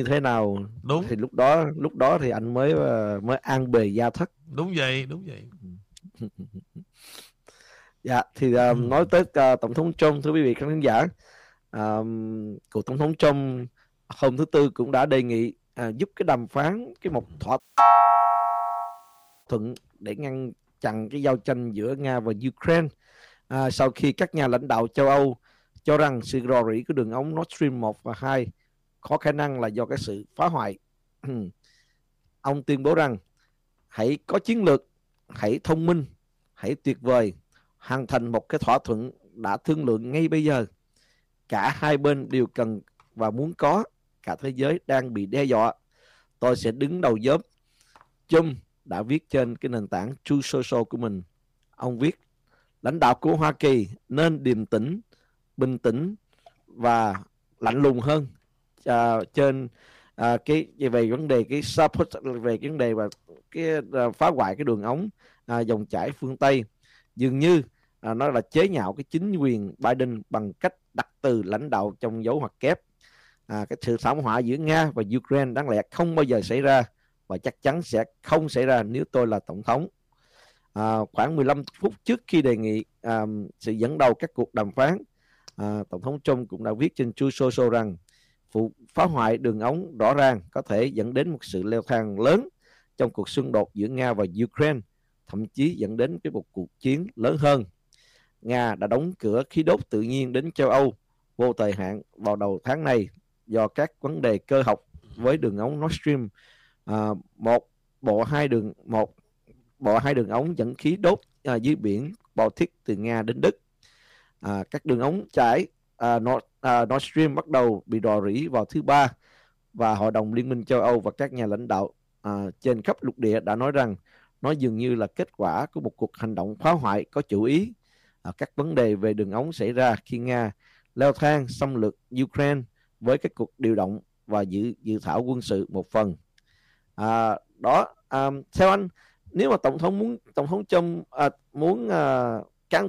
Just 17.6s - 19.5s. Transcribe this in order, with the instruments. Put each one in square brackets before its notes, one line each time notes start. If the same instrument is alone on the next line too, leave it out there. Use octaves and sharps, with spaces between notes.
[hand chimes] F5 G5 G#5 A#5 C#6 E6